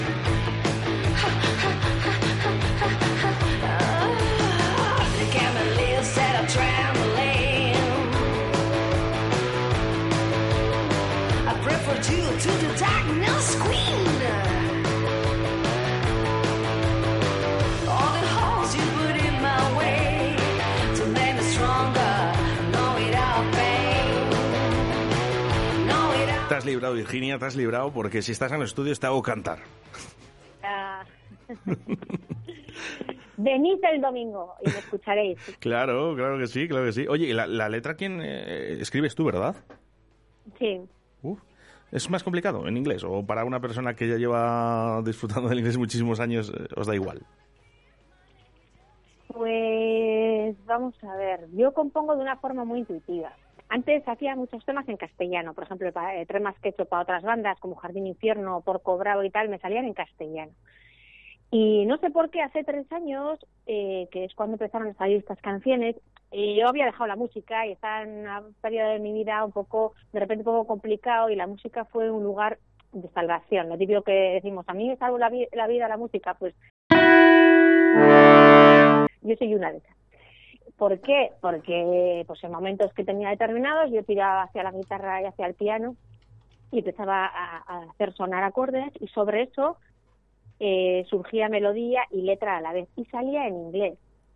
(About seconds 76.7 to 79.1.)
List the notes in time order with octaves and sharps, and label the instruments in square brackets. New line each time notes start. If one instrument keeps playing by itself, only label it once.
[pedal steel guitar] E4 F#4
[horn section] D3 A3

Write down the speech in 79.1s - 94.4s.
yo soy una de esas. ¿Por qué? Porque pues en momentos que tenía determinados yo tiraba hacia la guitarra y hacia el piano y empezaba a, a hacer sonar acordes y sobre eso eh, surgía melodía y letra a la vez y salía en inglés.